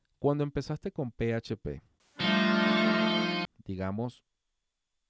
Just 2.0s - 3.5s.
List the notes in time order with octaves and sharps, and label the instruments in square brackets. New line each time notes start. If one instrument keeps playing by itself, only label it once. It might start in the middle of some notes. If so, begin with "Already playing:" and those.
[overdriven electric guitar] F3 [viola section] G3 D4 C5 [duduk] A3 [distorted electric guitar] D#4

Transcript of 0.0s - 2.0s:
cuando empezaste con PHP,